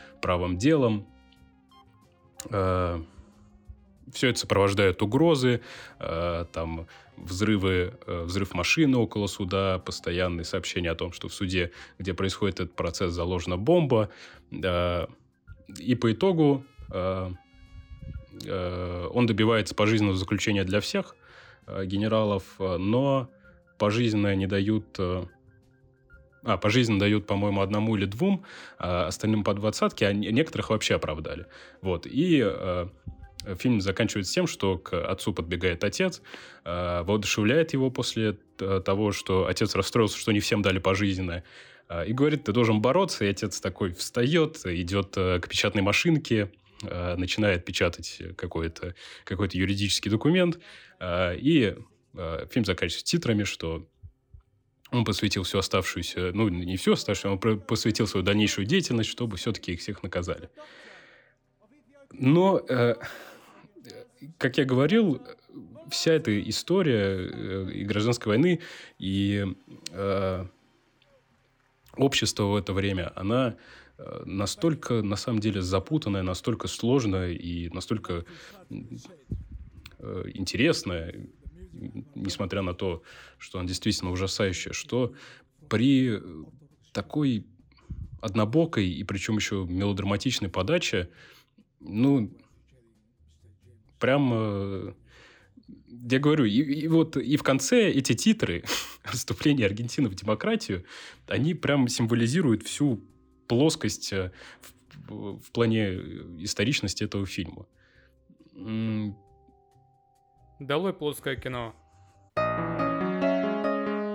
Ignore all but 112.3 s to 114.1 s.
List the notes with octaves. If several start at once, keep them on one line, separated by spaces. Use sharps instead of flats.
A#1 D#5
E3
C#4 D#5
F#3
C#4 E5
G#3
C#4 D#5
G#3